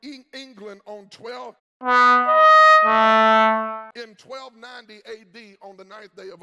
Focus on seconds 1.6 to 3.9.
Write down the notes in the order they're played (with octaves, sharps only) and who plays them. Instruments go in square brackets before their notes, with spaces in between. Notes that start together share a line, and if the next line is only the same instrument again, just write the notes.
[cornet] B3
D#5
A3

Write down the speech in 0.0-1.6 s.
England on 12,